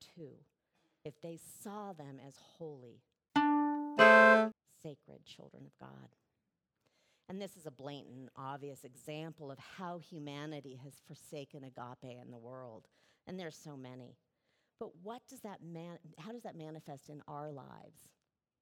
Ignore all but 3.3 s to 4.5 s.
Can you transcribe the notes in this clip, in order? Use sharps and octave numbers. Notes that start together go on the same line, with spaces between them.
D4
A3 G#4 A4 C5 C#5